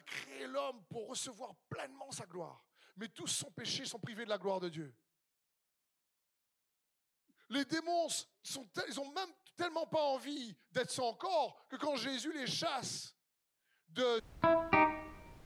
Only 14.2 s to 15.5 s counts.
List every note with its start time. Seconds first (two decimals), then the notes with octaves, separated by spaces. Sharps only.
14.44 E4
14.73 D#4 G4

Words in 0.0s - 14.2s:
créé l'homme pour recevoir pleinement sa gloire. Mais tous sont péchés, sont privés de la gloire de Dieu. Les démons, sont, ils ont même tellement pas envie d'être sans corps que quand Jésus les chasse, de